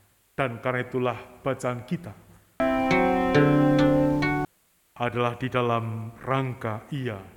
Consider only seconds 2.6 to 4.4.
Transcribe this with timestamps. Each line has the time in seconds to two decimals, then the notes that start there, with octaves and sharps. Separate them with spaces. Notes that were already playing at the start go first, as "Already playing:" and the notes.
Already playing: C4 E4
2.91 F#3
3.34 D3
3.79 D4
4.22 F#4